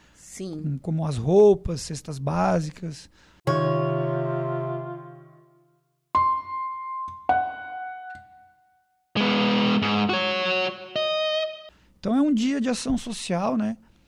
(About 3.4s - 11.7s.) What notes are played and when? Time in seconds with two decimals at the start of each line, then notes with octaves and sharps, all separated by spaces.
3.47 C3 D#3 F4 C#5
6.15 C6
7.29 F#5
9.17 G#3 B3
9.82 G#2
10.09 F#4 C#5
10.96 D#5